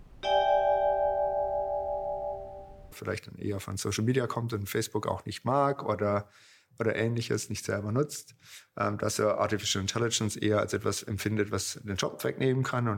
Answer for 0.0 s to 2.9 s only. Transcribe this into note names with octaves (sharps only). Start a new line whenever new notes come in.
G4 D5 E5 G5 G#5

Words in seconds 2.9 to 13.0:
vielleicht dann eher von Social Media kommt und Facebook auch nicht mag oder oder ähnliches nicht selber nutzt, ähm, dass er Artificial Intelligence eher als etwas empfindet, was den Job wegnehmen kann und